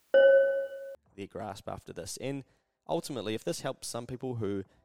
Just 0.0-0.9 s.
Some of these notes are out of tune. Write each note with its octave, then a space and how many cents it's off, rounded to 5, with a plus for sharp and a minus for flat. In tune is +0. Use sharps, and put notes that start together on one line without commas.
C#5 -30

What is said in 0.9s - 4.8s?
their grasp after this. And ultimately, if this helps some people who